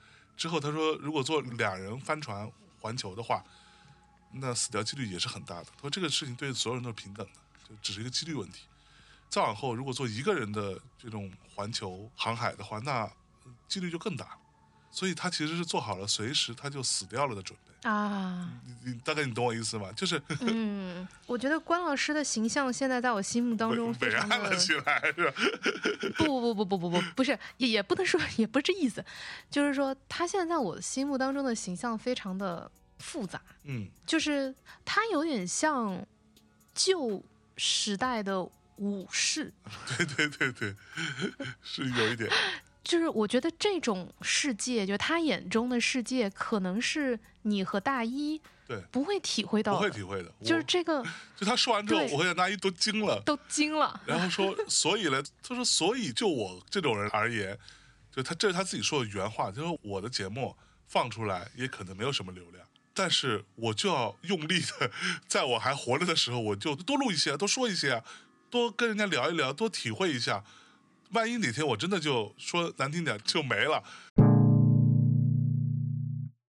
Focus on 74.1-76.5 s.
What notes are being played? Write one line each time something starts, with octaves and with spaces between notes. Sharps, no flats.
A#2 D3 G#3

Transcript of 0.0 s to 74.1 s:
之后他说，如果做两人帆船环球的话，那死掉几率也是很大的。他说这个事情对所有人都是平等的，就只是一个几率问题。再往后，如果做一个人的这种环球航海的话，那几率就更大。所以他其实是做好了随时他就死掉了的准备啊！你你大概你懂我意思吗？就是嗯，我觉得关老师的形象现在在我心目当中非常的了起来，是吧？不不不不不不不，不是也也不能说也不是这意思，就是说他现在在我心目当中的形象非常的复杂，嗯，就是他有点像旧时代的武士，对对对对，是有一点。就是我觉得这种世界，就他眼中的世界，可能是你和大一对不会体会到，不会体会的。就是这个，就他说完之后，我和大一都惊了，都惊了。然后说，所以呢，他说，所以就我这种人而言，就他这是他自己说的原话，就是我的节目放出来也可能没有什么流量，但是我就要用力的，在我还活着的时候，我就多录一些，多说一些，多跟人家聊一聊，多体会一下。万一哪天我真的就说难听点就没了，